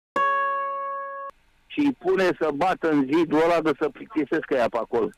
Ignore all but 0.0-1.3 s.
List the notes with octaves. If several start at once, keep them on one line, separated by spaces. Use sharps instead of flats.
C#5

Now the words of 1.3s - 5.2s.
Și îi pune să bată în zidul ăla de să plictisesc ea pe acolo.